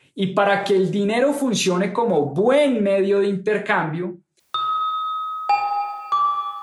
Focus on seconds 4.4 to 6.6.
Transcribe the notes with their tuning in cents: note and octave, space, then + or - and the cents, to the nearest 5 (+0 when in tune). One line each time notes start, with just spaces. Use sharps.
D#6 +35
G#5 -30
D6 -15